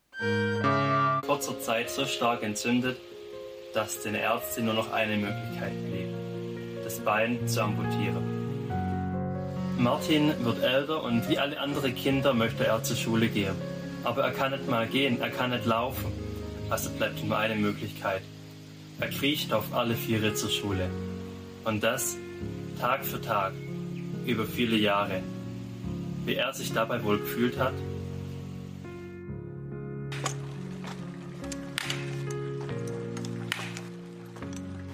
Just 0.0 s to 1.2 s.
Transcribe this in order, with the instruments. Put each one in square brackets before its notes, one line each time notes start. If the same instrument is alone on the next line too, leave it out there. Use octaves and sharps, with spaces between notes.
[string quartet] G#2 A#4 G6
[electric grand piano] C#3 [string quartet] E5 [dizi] D6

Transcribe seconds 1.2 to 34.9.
kurzer Zeit so stark entzündet, dass den Ärzten nur noch eine Möglichkeit blieb, Bein zu amputieren. Martin wird älter und wie alle anderen Kinder möchte er zur Schule gehen. Aber er kann nicht mal gehen, er kann nicht laufen. Also bleibt nur eine Möglichkeit. Er kriecht auf alle Viere zur Schule. Und das Tag für Tag, über viele Jahre. Wie er sich dabei wohl gefühlt hat?